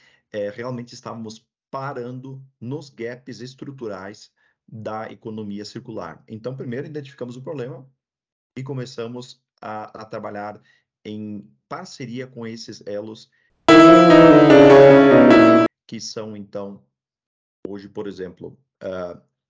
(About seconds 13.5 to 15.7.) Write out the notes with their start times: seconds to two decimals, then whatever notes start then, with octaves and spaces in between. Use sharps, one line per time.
13.68 D#3 E4
13.82 E3
13.89 F3
14.09 E3 D#4
14.30 D3
14.50 C#3 D4
14.70 C#3 C#4
14.90 C#3 C#4
15.11 B2 D#4
15.27 B2
15.30 A#2 E4